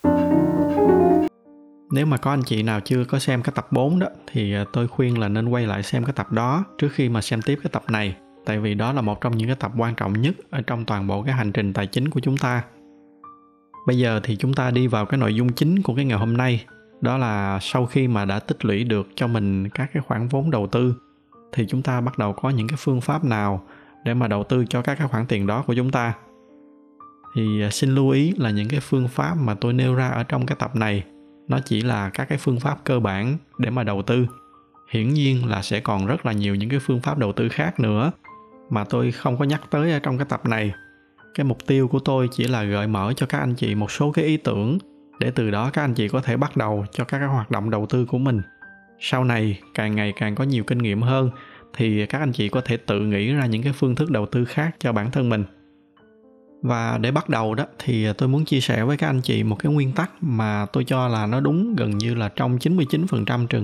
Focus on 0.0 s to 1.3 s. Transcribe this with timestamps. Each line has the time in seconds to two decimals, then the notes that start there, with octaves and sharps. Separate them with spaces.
0.04 F2 D4
0.31 D3 F3 D#4
0.57 F#1 D4
0.77 G#4
0.84 F2 F3 F#4
1.00 F4
1.10 D#4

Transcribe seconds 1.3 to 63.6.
Nếu mà có anh chị nào chưa có xem cái tập 4 đó, thì à, tôi khuyên là nên quay lại xem cái tập đó trước khi mà xem tiếp cái tập này, tại vì đó là một trong những cái tập quan trọng nhất ở trong toàn bộ cái hành trình tài chính của chúng ta. Bây giờ thì chúng ta đi vào cái nội dung chính của cái ngày hôm nay, đó là sau khi mà đã tích lũy được cho mình các cái khoản vốn đầu tư, thì chúng ta bắt đầu có những cái phương pháp nào để mà đầu tư cho các cái khoản tiền đó của chúng ta? Thì à, xin lưu ý là những cái phương pháp mà tôi nêu ra ở trong cái tập này, nó chỉ là các cái phương pháp cơ bản để mà đầu tư. Hiển nhiên là sẽ còn rất là nhiều những cái phương pháp đầu tư khác nữa mà tôi không có nhắc tới ở trong cái tập này. Cái mục tiêu của tôi chỉ là gợi mở cho các anh chị một số cái ý tưởng để từ đó các anh chị có thể bắt đầu cho các cái hoạt động đầu tư của mình. Sau này, càng ngày càng có nhiều kinh nghiệm hơn thì các anh chị có thể tự nghĩ ra những cái phương thức đầu tư khác cho bản thân mình và để bắt đầu đó thì tôi muốn chia sẻ với các anh chị một cái nguyên tắc mà tôi cho là nó đúng gần như là trong 99% trường